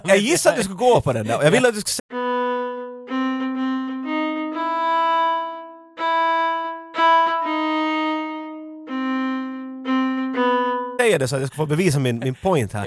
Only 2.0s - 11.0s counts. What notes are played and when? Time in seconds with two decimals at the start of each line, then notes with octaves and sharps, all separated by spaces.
2.11 B3
3.08 C4
3.55 C4
4.04 D#4
4.53 E4
5.97 E4
6.94 E4
7.43 D#4
8.88 C4
9.85 C4
10.33 B3